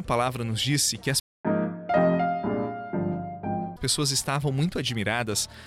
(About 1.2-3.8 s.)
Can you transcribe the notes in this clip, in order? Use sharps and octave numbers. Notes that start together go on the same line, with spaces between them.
G#2 F3 A#3 D#4
F5
F1 F2 C3 F3 C4 D#5
F5
C2 A#2 G#3 D4
G#1 G2 D3 F3
G#1 G#2 F3 G5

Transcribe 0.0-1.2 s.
palavra nos disse que as